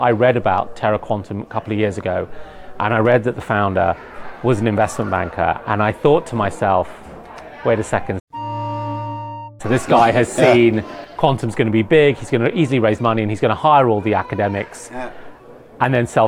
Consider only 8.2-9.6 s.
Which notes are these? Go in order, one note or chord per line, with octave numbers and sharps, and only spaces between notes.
A2 D4 A#5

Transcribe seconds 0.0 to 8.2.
I read about Terra Quantum a couple of years ago, and I read that the founder was an investment banker, and I thought to myself, wait a second,